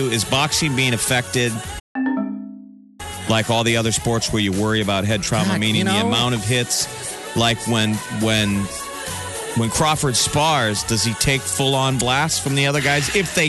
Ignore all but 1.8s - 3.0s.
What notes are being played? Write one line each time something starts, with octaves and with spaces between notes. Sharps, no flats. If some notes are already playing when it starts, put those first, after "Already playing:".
C4
D4
G#3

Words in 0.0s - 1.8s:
Is boxing being affected